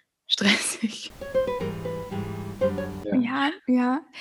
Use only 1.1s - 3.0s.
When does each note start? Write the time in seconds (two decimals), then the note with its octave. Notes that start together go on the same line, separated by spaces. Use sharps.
1.21 C#5
1.34 C5
1.47 B4
1.60 G#2 E3 G3 A#4
1.85 B4
2.11 G#2 E3 G3
2.61 F#2 D3 G3 C5
2.78 C#5